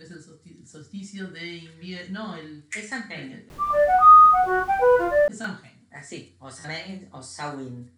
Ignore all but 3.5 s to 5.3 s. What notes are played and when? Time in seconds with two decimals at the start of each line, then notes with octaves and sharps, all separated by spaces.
3.59 D6
3.71 D5
3.87 F#5
4.00 D#6
4.32 F#5
4.45 F#4
4.67 G5
4.80 B4
4.98 F4
5.10 D5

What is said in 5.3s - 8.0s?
Samhain, Así, o Samhain o Samhain.